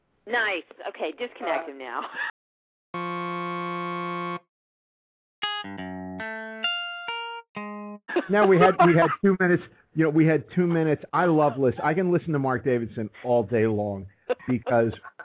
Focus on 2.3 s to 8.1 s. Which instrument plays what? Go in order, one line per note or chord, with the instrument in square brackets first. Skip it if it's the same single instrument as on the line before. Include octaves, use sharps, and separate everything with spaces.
[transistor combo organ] F3 C#6
[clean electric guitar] G#4
G2
F#2
A3
F5
A#4
G#3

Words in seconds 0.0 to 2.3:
Nice. Okay, disconnect him now.